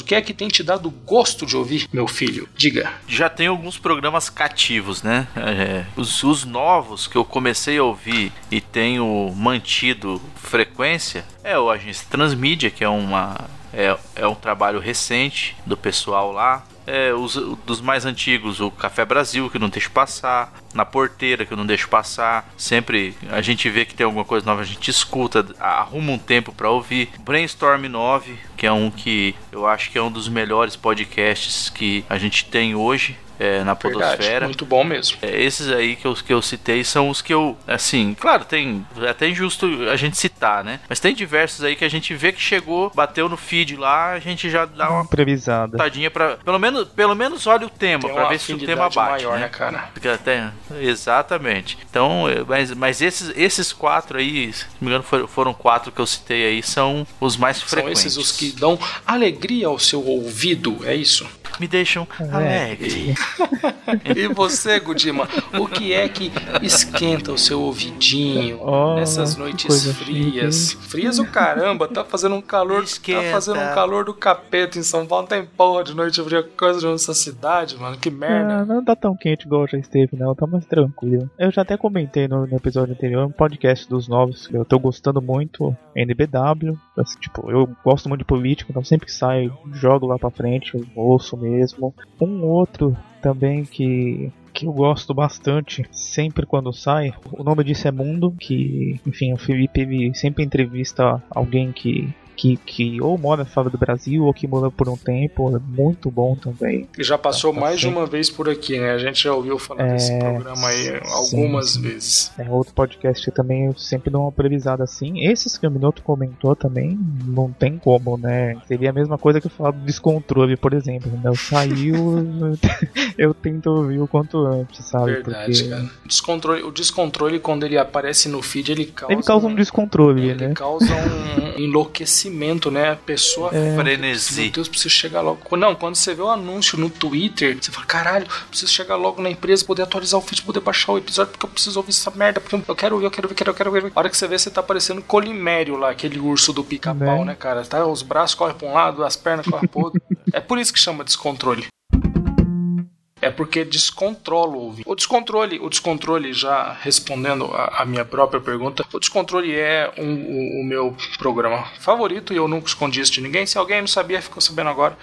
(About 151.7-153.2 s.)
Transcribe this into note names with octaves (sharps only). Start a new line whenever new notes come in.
C4
C4
F3
C#4
F3